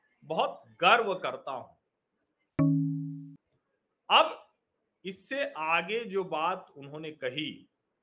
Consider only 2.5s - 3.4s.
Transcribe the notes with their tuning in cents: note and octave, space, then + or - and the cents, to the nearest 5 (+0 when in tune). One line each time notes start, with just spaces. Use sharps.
D#3 +0 C#4 +0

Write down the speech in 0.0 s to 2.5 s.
बहुत गर्व करता हूँ।